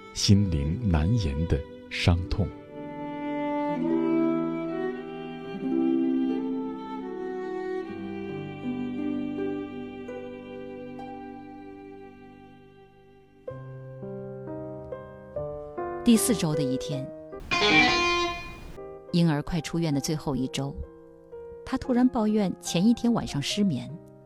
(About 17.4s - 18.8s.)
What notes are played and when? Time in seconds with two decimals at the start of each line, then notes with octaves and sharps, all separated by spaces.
17.53 F4
17.62 G#3
17.70 D#3
17.79 B3
17.88 F4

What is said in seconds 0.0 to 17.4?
心灵难言的伤痛。第四周的一天，